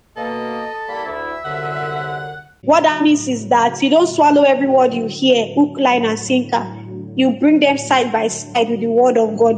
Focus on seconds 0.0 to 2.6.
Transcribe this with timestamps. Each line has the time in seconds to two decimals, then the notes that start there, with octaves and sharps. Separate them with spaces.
0.17 B2 A#3 A4 D#5
0.88 G3 A#3 E4 B5
1.05 D2 E4 E5
1.45 C2 F#2 D3 F#5